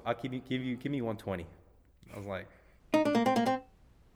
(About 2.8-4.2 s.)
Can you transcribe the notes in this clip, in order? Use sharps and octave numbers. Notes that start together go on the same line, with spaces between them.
D#4
D4
A#3
C4
A#3
C4